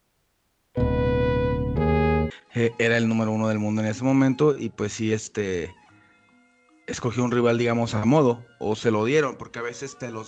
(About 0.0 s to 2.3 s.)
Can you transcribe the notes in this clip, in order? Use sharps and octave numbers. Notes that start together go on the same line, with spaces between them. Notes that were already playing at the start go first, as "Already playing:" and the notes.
D1 B2 B4
D#2 G#4